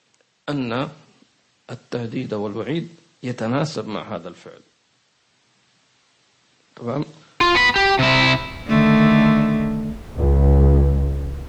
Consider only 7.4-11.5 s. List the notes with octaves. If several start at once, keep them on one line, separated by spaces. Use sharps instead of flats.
F4
B3 B5
G4
C3 E4
D3 D#3 A3
C#2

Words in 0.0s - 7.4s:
أن التهديد والوعيد يتناسب مع هذا الفعل. تمام